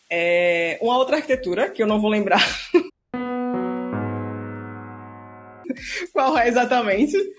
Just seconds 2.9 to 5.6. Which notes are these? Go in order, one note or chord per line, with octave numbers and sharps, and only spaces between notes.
B3
F#3
G#2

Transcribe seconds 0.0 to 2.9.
É uma outra arquitetura, que eu não vou lembrar